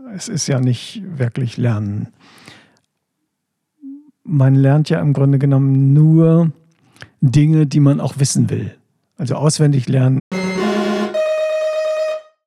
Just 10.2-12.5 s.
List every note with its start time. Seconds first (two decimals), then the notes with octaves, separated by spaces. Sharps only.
10.32 F#3 C7
10.58 G#3 F4 F#4
11.14 D#5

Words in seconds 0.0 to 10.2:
Es ist ja nicht wirklich Lernen. Man lernt ja im Grunde genommen nur Dinge, die man auch wissen will. Also auswendig lernen